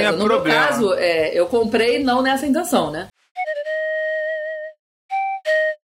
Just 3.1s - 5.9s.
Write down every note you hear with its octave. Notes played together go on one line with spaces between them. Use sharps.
F#5
D#5
D5
D#5
G5
D#5